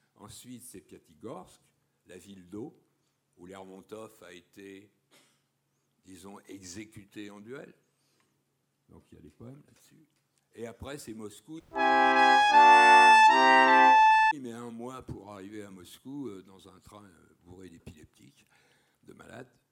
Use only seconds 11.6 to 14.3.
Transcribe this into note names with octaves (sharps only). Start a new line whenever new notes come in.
C4 E4 G4 G#5
G#5
A#3 D4 F#4 A5
C4 E4 G4 A#5
A5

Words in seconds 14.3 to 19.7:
Il met un mois pour arriver à Moscou euh, dans un train bourré d'épileptiques, de malades.